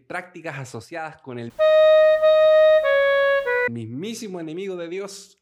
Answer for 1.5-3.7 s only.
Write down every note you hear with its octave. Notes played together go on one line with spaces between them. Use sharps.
D#5
D#5
C#5
B4